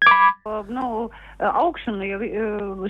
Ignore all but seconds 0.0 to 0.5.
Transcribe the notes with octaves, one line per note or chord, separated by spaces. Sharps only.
B5 D6 G#6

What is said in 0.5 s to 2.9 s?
nu, augšana jau uh,